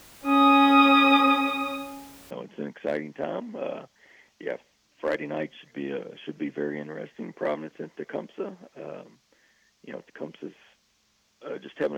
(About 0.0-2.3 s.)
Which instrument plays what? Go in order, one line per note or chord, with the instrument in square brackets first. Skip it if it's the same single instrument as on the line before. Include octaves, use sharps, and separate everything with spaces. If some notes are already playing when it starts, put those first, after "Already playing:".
[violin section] C#4 D#6